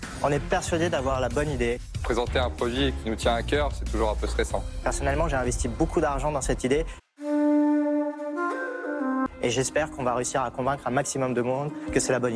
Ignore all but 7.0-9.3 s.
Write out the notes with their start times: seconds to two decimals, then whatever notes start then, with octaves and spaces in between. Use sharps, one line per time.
7.19 D4
8.18 D4
8.35 F4
8.51 C5
8.67 B4
8.85 D4
9.00 C4